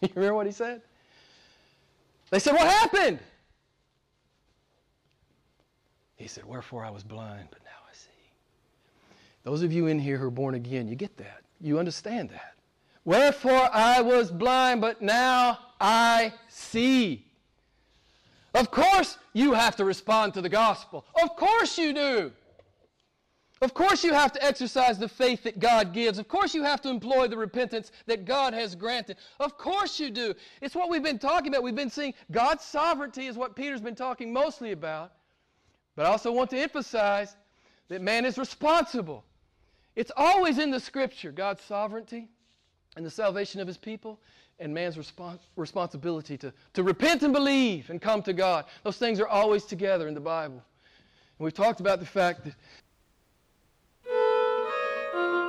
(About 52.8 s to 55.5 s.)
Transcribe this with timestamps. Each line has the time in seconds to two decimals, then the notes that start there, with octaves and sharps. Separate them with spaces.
54.06 A4 B4
54.65 C#5 D#5
55.14 F4